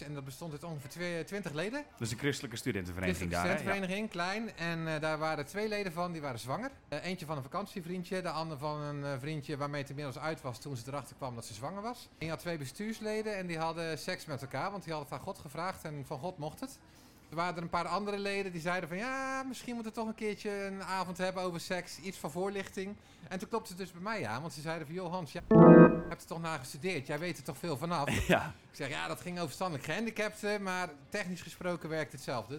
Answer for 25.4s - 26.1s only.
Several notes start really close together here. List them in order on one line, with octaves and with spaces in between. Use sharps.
A3 E3 F3 B3 D#4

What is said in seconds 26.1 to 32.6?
hebt er toch naar gestudeerd, jij weet er toch veel vanaf. Ja. Ik zeg ja, dat ging over verstandelijk gehandicapten, maar technisch gesproken werkt hetzelfde.